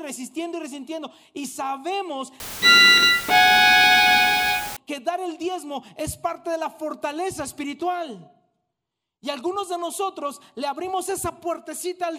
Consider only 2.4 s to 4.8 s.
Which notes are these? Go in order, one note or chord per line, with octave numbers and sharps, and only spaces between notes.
F6 B6
F#5 G#5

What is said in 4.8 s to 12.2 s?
que dar el diezmo es parte de la fortaleza espiritual. Y algunos de nosotros le abrimos esa puertecita al